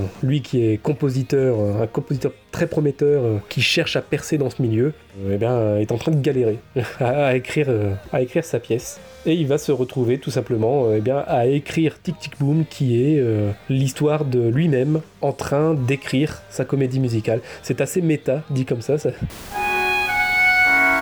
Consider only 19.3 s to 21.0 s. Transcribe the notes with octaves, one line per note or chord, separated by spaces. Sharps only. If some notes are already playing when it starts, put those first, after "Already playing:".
G#3 B3 F#4 G#5
F#5
A#3 C#4 E4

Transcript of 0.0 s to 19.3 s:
lui qui est compositeur, un compositeur très prometteur euh, qui cherche à percer dans ce milieu, eh bien est en train de galérer à, écrire, à écrire sa pièce et il va se retrouver tout simplement euh, eh bien, à écrire Tic Tic Boom qui est euh, l'histoire de lui-même en train d'écrire sa comédie musicale. C'est assez méta dit comme ça,